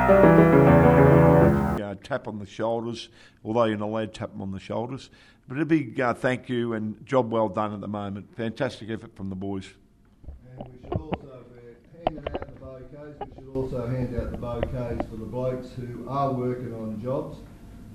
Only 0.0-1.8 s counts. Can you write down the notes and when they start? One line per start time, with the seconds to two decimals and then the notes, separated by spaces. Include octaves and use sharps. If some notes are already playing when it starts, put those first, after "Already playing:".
Already playing: B1
0.08 G3
0.23 E3
0.38 E3
0.52 C#3
0.67 E2
0.83 B3
0.97 C#3
1.12 E3
1.27 C#3
1.41 C#2